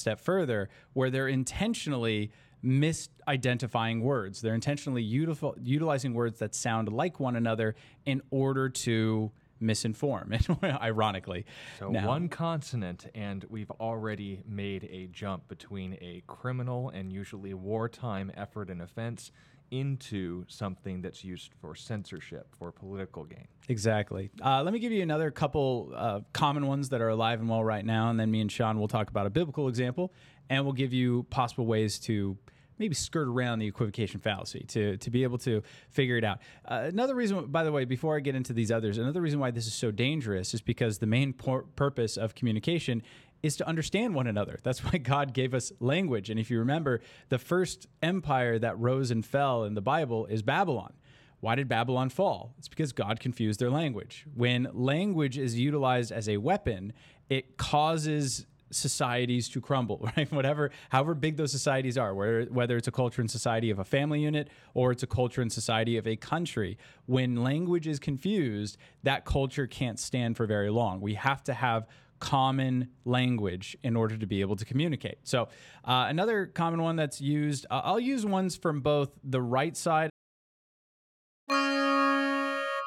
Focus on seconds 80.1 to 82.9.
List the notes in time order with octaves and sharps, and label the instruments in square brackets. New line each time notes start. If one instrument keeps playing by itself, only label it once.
[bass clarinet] C#4 [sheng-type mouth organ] C#5 D#5 [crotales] C#6 D#6 F6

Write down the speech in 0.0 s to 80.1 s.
step further where they're intentionally misidentifying words. They're intentionally util- utilizing words that sound like one another in order to misinform, ironically. So now, one consonant, and we've already made a jump between a criminal and usually wartime effort and offense into something that's used for censorship, for political gain. Exactly. Uh, let me give you another couple uh, common ones that are alive and well right now, and then me and Sean will talk about a biblical example, and we'll give you possible ways to maybe skirt around the equivocation fallacy to, to be able to figure it out. Uh, another reason, by the way, before I get into these others, another reason why this is so dangerous is because the main por- purpose of communication is to understand one another. That's why God gave us language. And if you remember, the first empire that rose and fell in the Bible is Babylon. Why did Babylon fall? It's because God confused their language. When language is utilized as a weapon, it causes societies to crumble, right? Whatever, however big those societies are, whether, whether it's a culture and society of a family unit or it's a culture and society of a country, when language is confused, that culture can't stand for very long. We have to have common language in order to be able to communicate. So, uh, another common one that's used, uh, I'll use ones from both the right side